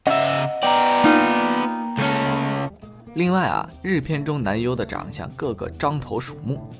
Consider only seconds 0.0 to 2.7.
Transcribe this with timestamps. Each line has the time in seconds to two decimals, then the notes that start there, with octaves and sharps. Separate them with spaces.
0.07 C#3 D#5 E5 F#5
0.63 B3 D5 G5 A#5
1.04 A#3 D#4 F4
1.98 C#2 A3 C#4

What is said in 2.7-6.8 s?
另外啊，日片中男优的长相个个獐头鼠目，